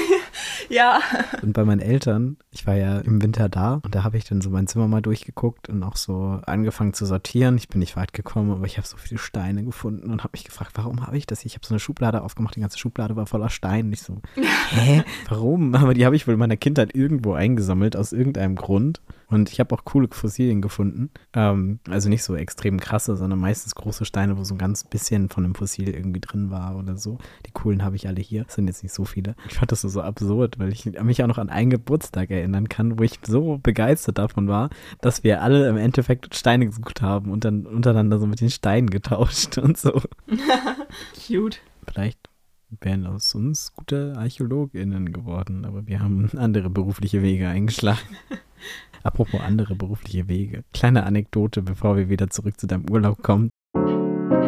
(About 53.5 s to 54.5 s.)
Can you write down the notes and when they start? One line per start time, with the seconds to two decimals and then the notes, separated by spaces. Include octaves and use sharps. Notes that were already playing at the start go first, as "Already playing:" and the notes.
53.74 D3 F#3 A3 C4
54.30 C3 F#3 C4 D#4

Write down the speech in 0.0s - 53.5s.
Ja. Und bei meinen Eltern, ich war ja im Winter da und da habe ich dann so mein Zimmer mal durchgeguckt und auch so angefangen zu sortieren. Ich bin nicht weit gekommen, aber ich habe so viele Steine gefunden und habe mich gefragt, warum habe ich das? Ich habe so eine Schublade aufgemacht, die ganze Schublade war voller Steine. Ich so, hä, warum? Aber die habe ich wohl in meiner Kindheit irgendwo eingesammelt, aus irgendeinem Grund. Und ich habe auch coole Fossilien gefunden. Ähm, also nicht so extrem krasse, sondern meistens große Steine, wo so ein ganz bisschen von einem Fossil irgendwie drin war oder so. Die coolen habe ich alle hier. Das sind jetzt nicht so viele. Ich fand das so, so absurd, weil ich mich auch noch an einen Geburtstag erinnern kann, wo ich so begeistert davon war, dass wir alle im Endeffekt Steine gesucht haben und dann untereinander so mit den Steinen getauscht und so. Cute. Vielleicht wären aus uns gute ArchäologInnen geworden, aber wir haben andere berufliche Wege eingeschlagen. Apropos andere berufliche Wege. Kleine Anekdote, bevor wir wieder zurück zu deinem Urlaub kommen.